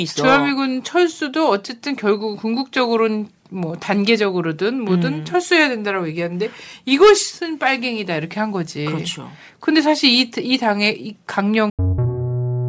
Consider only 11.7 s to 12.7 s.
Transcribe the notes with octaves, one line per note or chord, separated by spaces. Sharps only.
F#2
B2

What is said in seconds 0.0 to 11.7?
있어. 주한미군 철수도 어쨌든 결국 궁극적으로는 뭐 단계적으로든 뭐든 음. 철수해야 된다라고 얘기하는데 이것은 빨갱이다 이렇게 한 거지. 그렇죠. 근데 사실 이, 이 당의 이 강령